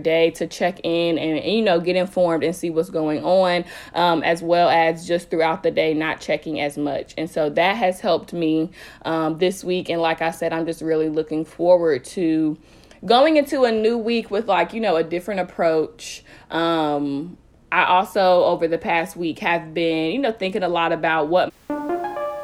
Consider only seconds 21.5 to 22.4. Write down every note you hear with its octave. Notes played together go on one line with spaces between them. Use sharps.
D4
F4
G#5
D5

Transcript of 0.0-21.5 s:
day to check in and, and you know, get informed and see what's going on, um, as well as just throughout the day, not checking as much. And so that has helped me. Um, um, this week. And like I said, I'm just really looking forward to going into a new week with like, you know, a different approach. Um, I also, over the past week, have been, you know, thinking a lot about what